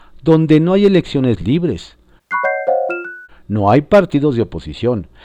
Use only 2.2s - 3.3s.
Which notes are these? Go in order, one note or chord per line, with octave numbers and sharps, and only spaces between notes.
B5 C#6 F#6 C7
C#5 D#5 F#5 G6 C7
C5 C#5 D#5 F5 F#5
F4 F6 E7
F#6